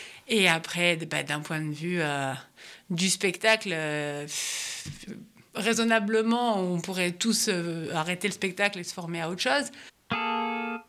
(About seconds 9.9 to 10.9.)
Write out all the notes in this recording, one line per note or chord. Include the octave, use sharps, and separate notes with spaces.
A#3 G#4 A4